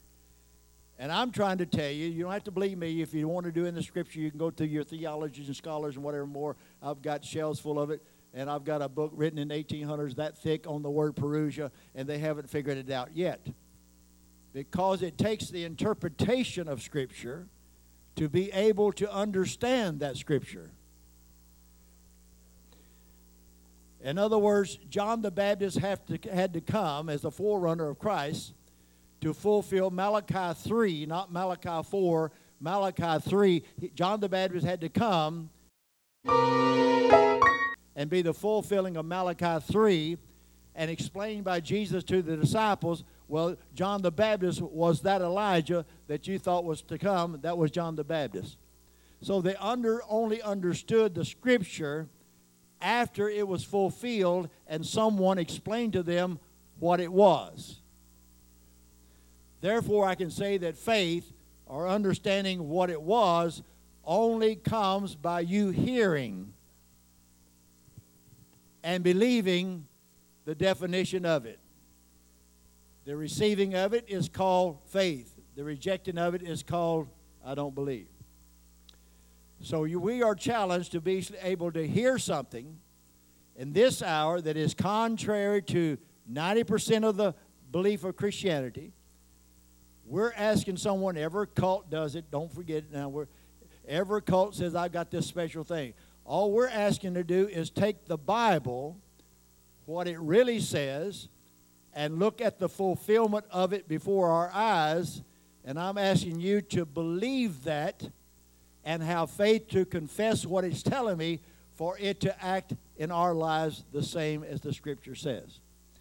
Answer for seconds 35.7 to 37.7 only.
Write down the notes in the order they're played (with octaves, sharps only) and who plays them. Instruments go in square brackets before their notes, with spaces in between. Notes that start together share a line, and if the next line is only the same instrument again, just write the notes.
[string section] C3 A#4 B4 [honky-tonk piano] D6
[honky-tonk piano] G#4 E5
C#6 A#6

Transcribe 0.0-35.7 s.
And I'm trying to tell you, you don't have to believe me. If you want to do in the scripture, you can go to your theologians and scholars and whatever more. I've got shelves full of it, and I've got a book written in 1800s that thick on the word parousia, and they haven't figured it out yet. Because it takes the interpretation of scripture to be able to understand that scripture. In other words, John the Baptist to, had to come as the forerunner of Christ to fulfill Malachi 3, not Malachi 4, Malachi 3. John the Baptist had to come